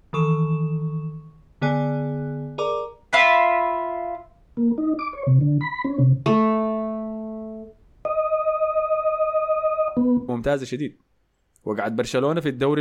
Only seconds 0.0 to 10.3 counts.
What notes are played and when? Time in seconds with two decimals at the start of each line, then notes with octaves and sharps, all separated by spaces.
0.13 D#3 E3 A4 C#6 E7
1.61 D3 B3 G#4 D5 G#5 F#6
2.58 G#4 A#4 D5 A#5 D6
3.13 F4 E5 B5
4.57 A#3
4.78 D#4
4.99 D6
5.13 C#5
5.27 C3
5.41 D3
5.61 B5
5.84 C#4
5.99 C3
6.26 A3
8.05 D#5
9.97 B3